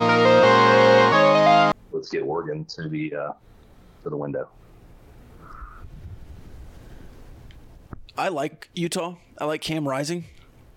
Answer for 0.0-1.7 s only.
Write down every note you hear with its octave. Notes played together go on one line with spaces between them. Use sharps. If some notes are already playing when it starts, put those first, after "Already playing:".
Already playing: A#2 F3 A#3 D#4
A#4
C5
A#2 G#3 C#4 F#4 A#4
D#3 G#3 C4 D#4 C#5
D#5
F5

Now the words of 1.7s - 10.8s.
let's get Oregon to the uh, to the window. I like Utah. I like Cam Rising.